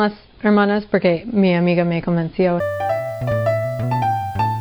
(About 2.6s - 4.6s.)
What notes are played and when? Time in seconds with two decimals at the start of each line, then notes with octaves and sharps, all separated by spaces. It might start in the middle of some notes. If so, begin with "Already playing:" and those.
Already playing: G2 D5
2.80 G5
2.89 A2 E5
3.00 B2
3.11 A2
3.21 B2
3.27 A2 D5
3.46 E5
3.64 B2
3.79 A2
3.83 B2
3.91 A5
4.02 A2 G5
4.21 G2
4.35 G2
4.39 A2 A5